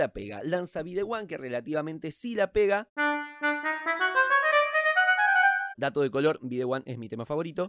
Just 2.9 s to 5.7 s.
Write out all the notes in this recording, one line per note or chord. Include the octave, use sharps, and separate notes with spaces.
D4
D4
D#4
E4
F#4
C5
C#5
D#5
D5
D#5
D#5
F#5
F#5
G#5
G5
F#5
G5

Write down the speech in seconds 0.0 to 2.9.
la pega. Lanza Video One, que relativamente sí la pega.